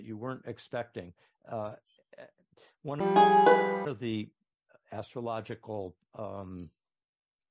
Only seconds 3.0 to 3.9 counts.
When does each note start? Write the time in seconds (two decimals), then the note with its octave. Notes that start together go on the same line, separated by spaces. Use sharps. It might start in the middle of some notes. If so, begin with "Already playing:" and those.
Already playing: F3 G3
3.16 G#4
3.46 B4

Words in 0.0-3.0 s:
you weren't expecting. Uh, one